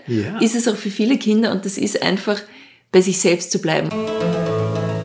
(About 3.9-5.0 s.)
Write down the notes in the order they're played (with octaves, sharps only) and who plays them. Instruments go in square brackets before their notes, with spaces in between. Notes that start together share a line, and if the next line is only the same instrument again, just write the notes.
[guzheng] A3
E4
F3
E3
A2
C#3
E3
A#5